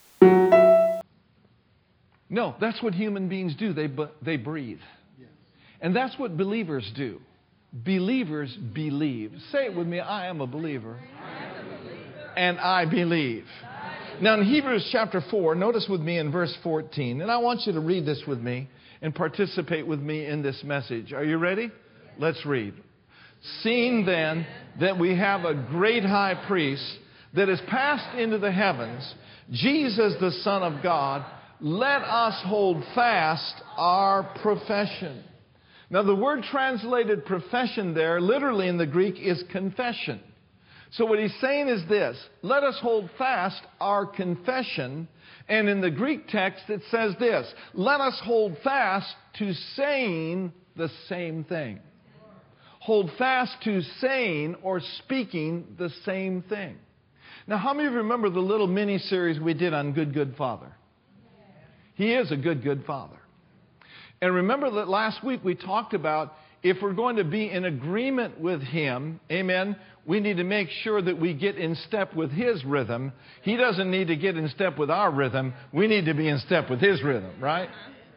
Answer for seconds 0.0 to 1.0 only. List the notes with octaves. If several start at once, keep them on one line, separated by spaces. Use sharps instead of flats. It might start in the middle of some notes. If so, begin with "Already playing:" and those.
F#3
E5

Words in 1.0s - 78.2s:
No, that's what human beings do. They, they breathe. And that's what believers do. Believers believe. Say it with me I am a believer. And I believe. Now, in Hebrews chapter 4, notice with me in verse 14, and I want you to read this with me and participate with me in this message. Are you ready? Let's read. Seeing then that we have a great high priest that is passed into the heavens, Jesus, the Son of God, let us hold fast our profession. Now, the word translated profession there, literally in the Greek, is confession. So, what he's saying is this let us hold fast our confession. And in the Greek text, it says this let us hold fast to saying the same thing. Hold fast to saying or speaking the same thing. Now, how many of you remember the little mini series we did on Good, Good Father? He is a good, good Father. And remember that last week we talked about if we're going to be in agreement with Him, amen, we need to make sure that we get in step with His rhythm. He doesn't need to get in step with our rhythm. We need to be in step with His rhythm, right?